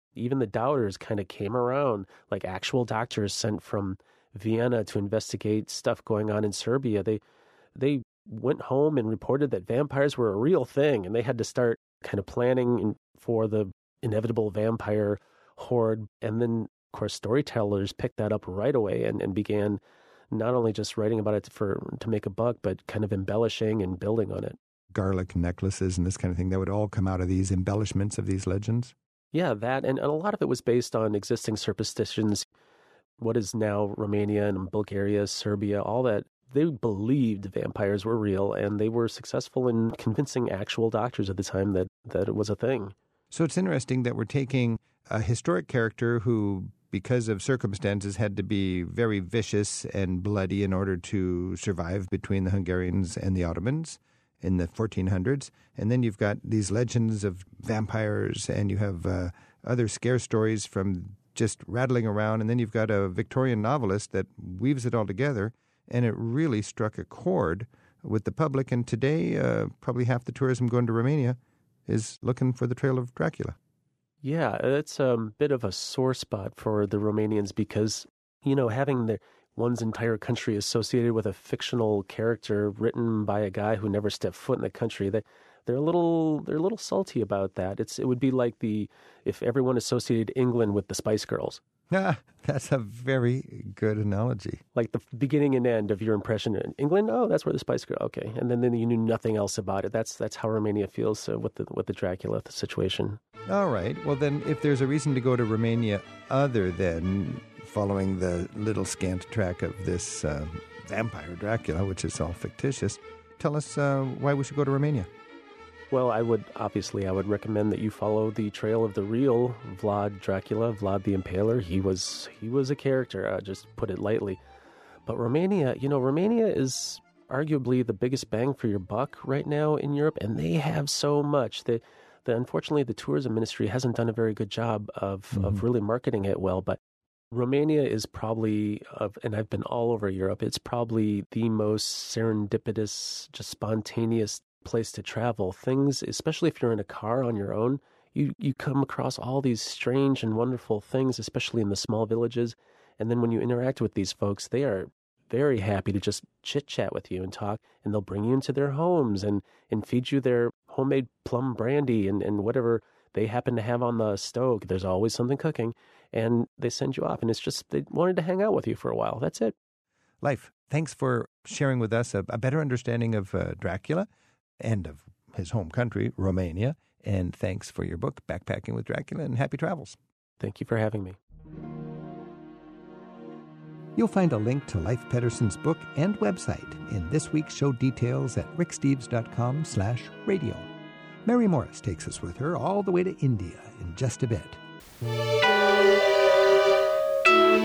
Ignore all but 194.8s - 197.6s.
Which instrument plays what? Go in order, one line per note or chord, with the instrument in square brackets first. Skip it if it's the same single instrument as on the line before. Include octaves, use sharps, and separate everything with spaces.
[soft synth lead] A#2 [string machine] A4 D5
[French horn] G#3 [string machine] G4 D5 [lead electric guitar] B4 [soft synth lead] G5
[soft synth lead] C#5 [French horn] D#5
[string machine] A3 E4 [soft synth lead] F#4 [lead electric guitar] E5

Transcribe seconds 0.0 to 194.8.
even the doubters kind of came around, like actual doctors sent from Vienna to investigate stuff going on in Serbia. They they went home and reported that vampires were a real thing, and they had to start kind of planning for the inevitable vampire horde. And then, of course, storytellers picked that up right away and, and began not only just writing about it for to make a buck, but kind of embellishing and building on it. Garlic necklaces and this kind of thing that would all come out of these embellishments of these legends. Yeah, that and, and a lot of it was based on existing superstitions. What is now Romania and Bulgaria, Serbia, all that they believed vampires were real and they were successful in convincing actual doctors at the time that, that it was a thing. So it's interesting that we're taking a historic character who, because of circumstances, had to be very vicious and bloody in order to survive between the Hungarians and the Ottomans in the 1400s. And then you've got these legends of vampires, and you have uh, other scare stories from just rattling around. And then you've got a Victorian novelist that weaves it all together and it really struck a chord with the public. And today, uh, probably half the tourism going to Romania is looking for the Trail of Dracula. Yeah, it's a bit of a sore spot for the Romanians because, you know, having the one's entire country associated with a fictional character written by a guy who never stepped foot in the country, they they're a little they're a little salty about that. It's it would be like the if everyone associated England with the Spice Girls. Ah, that's a very good analogy. Like the beginning and end of your impression in England. Oh, that's where the Spice Girl. Okay, and then, then you knew nothing else about it. That's that's how Romania feels uh, with the with the Dracula situation. All right. Well, then, if there's a reason to go to Romania other than following the little scant track of this uh, vampire Dracula, which is all fictitious, tell us uh, why we should go to Romania. Well, I would obviously I would recommend that you follow the trail of the real Vlad Dracula, Vlad the Impaler. He was he was a character, uh, just put it lightly. But Romania, you know, Romania is arguably the biggest bang for your buck right now in Europe, and they have so much. The, the unfortunately, the tourism ministry hasn't done a very good job of mm-hmm. of really marketing it well. But Romania is probably and I've been all over Europe. It's probably the most serendipitous, just spontaneous place to travel. Things, especially if you're in a car on your own, you, you come across all these strange and wonderful things, especially in the small villages. And then when you interact with these folks, they are very happy to just chit chat with you and talk, and they'll bring you into their homes and, and feed you their homemade plum brandy and, and whatever they happen to have on the stove. There's always something cooking, and they send you off. And it's just they wanted to hang out with you for a while. That's it. Leif, thanks for sharing with us a, a better understanding of uh, Dracula and of his home country, Romania. And thanks for your book, Backpacking with Dracula, and happy travels. Thank you for having me. You'll find a link to Leif Pettersen's book and website in this week's show details at ricksteves.com slash radio. Mary Morris takes us with her all the way to India in just a bit.